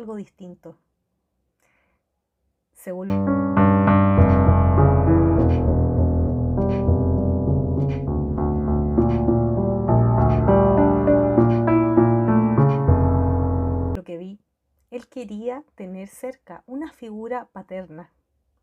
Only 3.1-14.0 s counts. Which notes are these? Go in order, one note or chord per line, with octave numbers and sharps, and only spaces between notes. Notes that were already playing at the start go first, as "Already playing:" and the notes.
Already playing: G2
C#4
G2
G2
F1
F1
C#3
E3
E1
E1
E1
E1
G3
F1
G3
C#3
C#3
D2
D2
D2
A#2
A#2
G3
A#1
D2
G3
D4
D4
A#2
E4
A#2
A3
C#3
F1